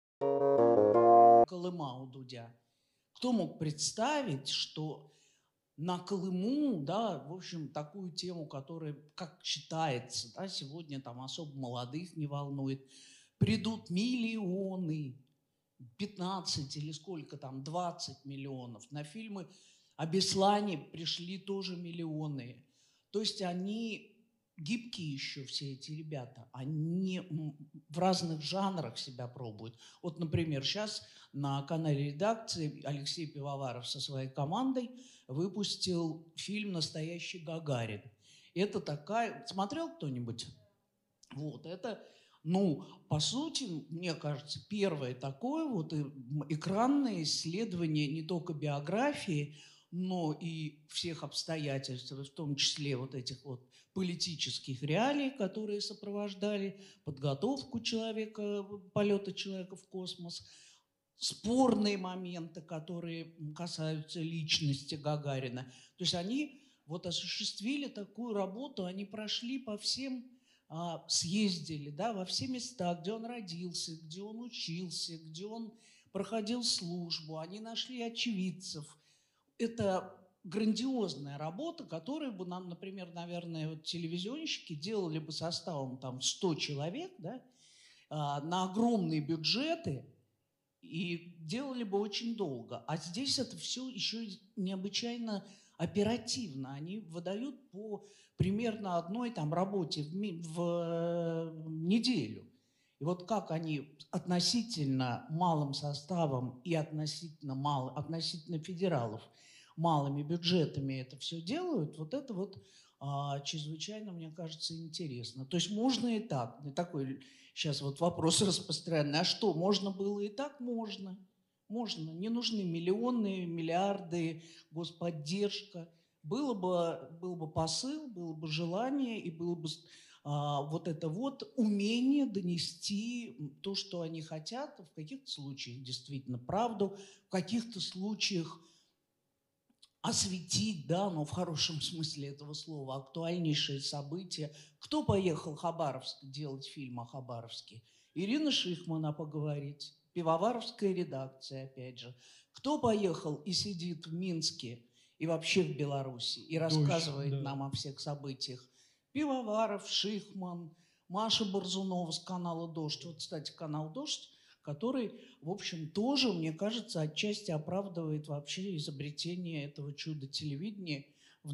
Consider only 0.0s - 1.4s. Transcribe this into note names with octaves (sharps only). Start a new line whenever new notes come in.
C#3 A#4
C#3
A#2 C#4
G#2
A#2 F4